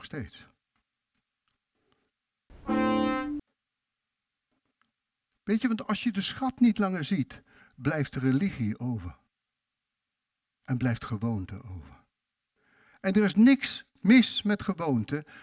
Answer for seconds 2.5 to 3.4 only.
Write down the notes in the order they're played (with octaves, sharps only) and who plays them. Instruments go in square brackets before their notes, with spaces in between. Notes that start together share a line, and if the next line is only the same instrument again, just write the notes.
[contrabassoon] A2 [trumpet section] C4 [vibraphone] D4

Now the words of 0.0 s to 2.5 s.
steeds?